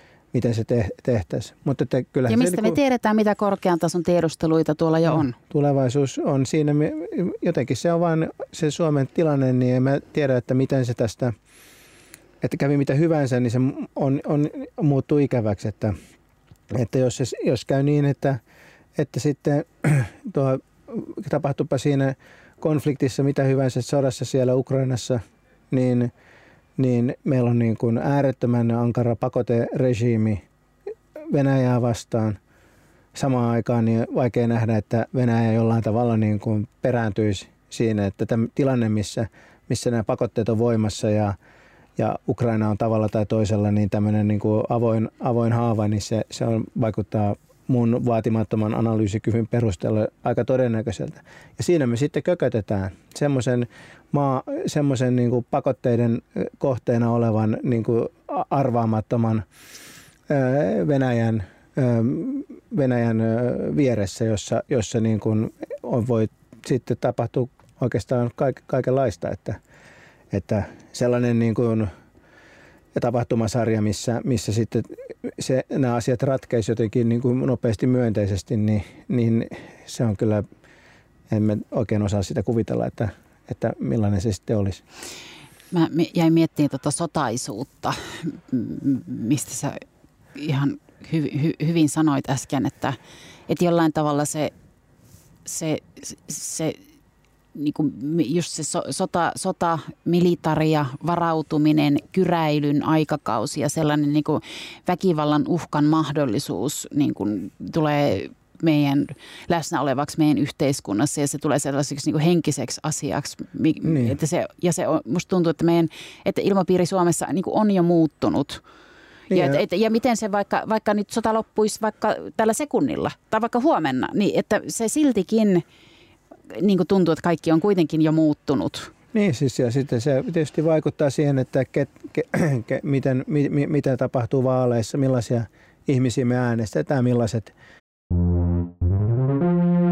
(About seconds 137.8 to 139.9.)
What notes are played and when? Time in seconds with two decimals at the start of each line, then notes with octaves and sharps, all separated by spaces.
138.11 F2
138.81 F2
138.90 G2
138.99 G#2
139.08 A#2
139.17 C3
139.28 C#3
139.41 F3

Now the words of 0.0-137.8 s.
miten se te- tehtäisiin. Mutta että ja mistä se, me niin tiedetään, mitä korkean tason tiedusteluita tuolla jo no, on? Tulevaisuus on siinä, jotenkin se on vain se Suomen tilanne, niin en mä tiedä, että miten se tästä, että kävi mitä hyvänsä, niin se on, on, muuttuu ikäväksi, että, että jos, se, jos käy niin, että, että sitten tuo, tapahtupa siinä konfliktissa mitä hyvänsä sodassa siellä Ukrainassa, niin– niin meillä on niin kuin äärettömän ankara pakoteregiimi Venäjää vastaan. Samaan aikaan niin vaikea nähdä, että Venäjä jollain tavalla niin kuin perääntyisi siinä, että tämä tilanne, missä, missä nämä pakotteet on voimassa ja, ja Ukraina on tavalla tai toisella niin tämmöinen niin kuin avoin, avoin haava, niin se, se on, vaikuttaa mun vaatimattoman analyysikyvyn perusteella aika todennäköiseltä. Ja siinä me sitten kökötetään semmoisen, semmoisen niin kuin pakotteiden kohteena olevan niin kuin arvaamattoman Venäjän, Venäjän vieressä, jossa, jossa niin kuin voi sitten tapahtua oikeastaan kaikenlaista, että, että sellainen niin kuin tapahtumasarja, missä, missä sitten se, nämä asiat ratkeisivat jotenkin niin kuin nopeasti myönteisesti, niin, niin se on kyllä, emme oikein osaa sitä kuvitella, että, että millainen se sitten olisi. Mä jäin miettimään tuota sotaisuutta, mistä sä ihan hy, hy, hyvin sanoit äsken, että, että jollain tavalla se, se, se niin kuin just se so, sota, sota, militaria, varautuminen, kyräilyn aikakausi ja sellainen niin kuin väkivallan uhkan mahdollisuus niin kuin tulee meidän läsnä olevaksi meidän yhteiskunnassa ja se tulee sellaiseksi niin henkiseksi asiaksi. Niin. Että se, ja se on, musta tuntuu, että meidän että ilmapiiri Suomessa niin kuin on jo muuttunut. Niin ja, et, ja miten se vaikka, vaikka nyt sota loppuisi vaikka tällä sekunnilla tai vaikka huomenna, niin että se siltikin niin kuin tuntuu, että kaikki on kuitenkin jo muuttunut. Niin siis ja sitten se tietysti vaikuttaa siihen, että ke, ke, ke, miten, mi, mi, mitä tapahtuu vaaleissa, millaisia ihmisiä me äänestetään, millaiset,